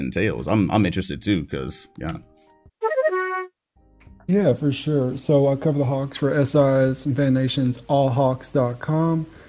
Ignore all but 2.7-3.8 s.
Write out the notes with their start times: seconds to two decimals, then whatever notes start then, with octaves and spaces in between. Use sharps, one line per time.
2.81 A4
2.88 D#5
2.95 C5
3.02 D#5
3.10 F#4